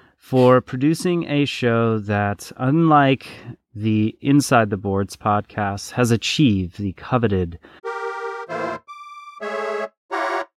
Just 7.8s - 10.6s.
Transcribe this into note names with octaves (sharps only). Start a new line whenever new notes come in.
G4 A#4
D#2 A2 E3 E4 F4 C5
D6
G#3 A3 G#4 C#5 E5
E4 F4 G4 C#5 F#5 A#5